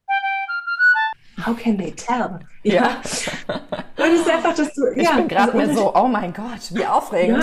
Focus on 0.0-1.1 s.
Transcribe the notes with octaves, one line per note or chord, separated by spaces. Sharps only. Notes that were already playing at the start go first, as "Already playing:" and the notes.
G5
G5
F6
F6
F#6
A5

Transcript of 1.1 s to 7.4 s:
how can they tell? Ja. ja. Und es ist einfach, dass du, ich ja, bin gerade also, mir so, oh mein Gott, wie aufregend.